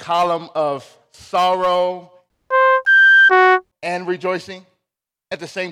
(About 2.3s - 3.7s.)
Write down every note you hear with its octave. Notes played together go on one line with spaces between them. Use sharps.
C5
G6
F#4